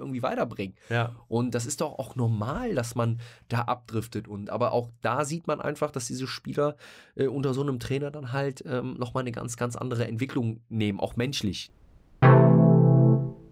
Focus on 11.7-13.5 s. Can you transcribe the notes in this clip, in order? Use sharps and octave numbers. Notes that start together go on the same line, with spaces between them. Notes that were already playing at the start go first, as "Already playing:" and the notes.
C3 E3 A3